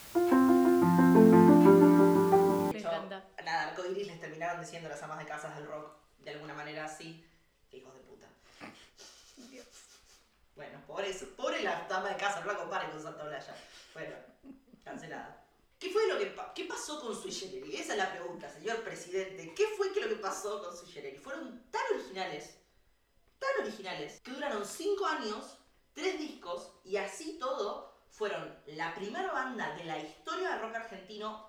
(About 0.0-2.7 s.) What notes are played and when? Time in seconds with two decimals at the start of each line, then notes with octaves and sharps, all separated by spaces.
0.15 F4
0.31 C4
0.48 F4
0.65 F4
0.82 F3
0.98 C4
1.15 A3
1.32 F3
1.48 D4
1.65 G3
1.81 D4
1.98 G3
2.15 G3
2.32 G4
2.49 G3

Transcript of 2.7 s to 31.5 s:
Me hecho, encanta. nada, arcoiris les terminaron diciendo las amas de casas del rock, de alguna manera así, hijos de puta. Dios. Bueno, pobre, eso- pobre la dama de casa, no la compare con Santa Olaya. Bueno, cancelada. ¿Qué fue lo que pa- qué pasó con Generis? Esa es la pregunta, señor presidente. ¿Qué fue que lo que pasó con Generis? Fueron tan originales, tan originales, que duraron cinco años, tres discos, y así todo fueron la primera banda de la historia del rock argentino